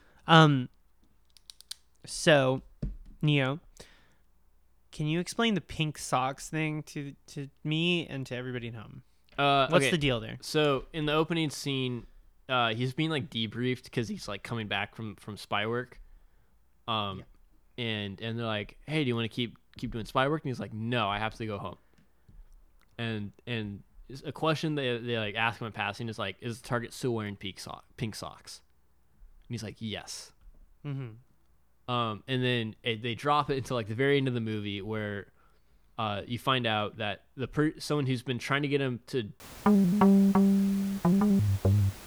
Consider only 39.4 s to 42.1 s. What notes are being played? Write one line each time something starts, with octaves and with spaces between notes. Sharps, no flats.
G#3
G3
F3
G#3
G3
G3
F3
G3
G#3
G3
G#2
G2
G2
G#2
G2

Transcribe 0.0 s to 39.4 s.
Um, So, Neo, can you explain the pink socks thing to to me and to everybody at home? Uh, What's okay, the deal there? So in the opening scene, uh, he's being like debriefed because he's like coming back from from spy work. Um, and and they're like, "Hey, do you want to keep keep doing spy work?" And he's like, "No, I have to go home." And and a question they they like ask him in passing is like, "Is the target still wearing pink sock pink socks?" And he's like, "Yes." Mm-hmm. Um, and then it, they drop it until like the very end of the movie where uh, you find out that the per- someone who's been trying to get him to